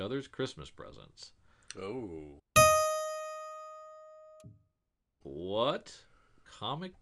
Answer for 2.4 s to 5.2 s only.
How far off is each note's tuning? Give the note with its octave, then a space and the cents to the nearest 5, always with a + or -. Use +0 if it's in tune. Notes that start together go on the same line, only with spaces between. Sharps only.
D#5 +0 D#6 +0